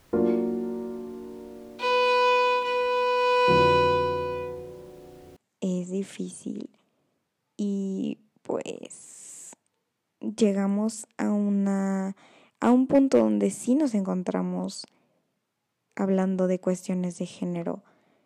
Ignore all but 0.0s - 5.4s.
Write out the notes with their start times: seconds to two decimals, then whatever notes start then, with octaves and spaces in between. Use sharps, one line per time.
0.13 F#3 A#3 D4 F4 A#4
1.79 B4
2.64 B4
3.47 F2 D3 F#3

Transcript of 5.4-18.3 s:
es difícil. Y pues llegamos a una a un punto donde sí nos encontramos hablando de cuestiones de género,